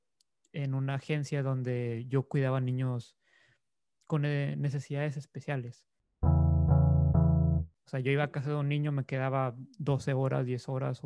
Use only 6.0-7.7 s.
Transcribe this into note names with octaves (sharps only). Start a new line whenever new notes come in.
E2 C#3 E3
E2 C#3 E3
E2 C#3 E3